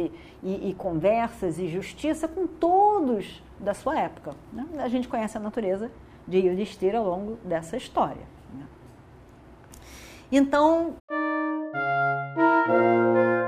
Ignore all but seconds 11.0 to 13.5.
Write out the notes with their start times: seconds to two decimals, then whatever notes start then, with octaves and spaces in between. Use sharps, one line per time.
11.11 D#4 D5
11.74 C#3 F5
12.37 E4 A#4
12.68 A#2 C5 F5
13.14 F4 C5